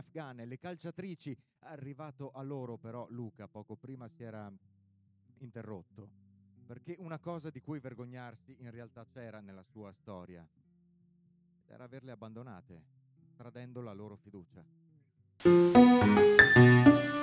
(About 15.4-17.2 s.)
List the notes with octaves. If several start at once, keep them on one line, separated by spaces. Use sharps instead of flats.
F3
B3
G#2
G#4
A6
B2
D4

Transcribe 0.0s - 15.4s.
afghane, le calciatrici. Arrivato a loro però Luca poco prima si era interrotto, perché una cosa di cui vergognarsi in realtà c'era nella sua storia, era averle abbandonate, tradendo la loro fiducia.